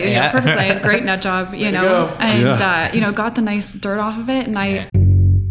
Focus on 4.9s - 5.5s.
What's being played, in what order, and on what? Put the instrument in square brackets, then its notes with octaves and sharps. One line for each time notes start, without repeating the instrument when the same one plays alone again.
[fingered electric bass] F#1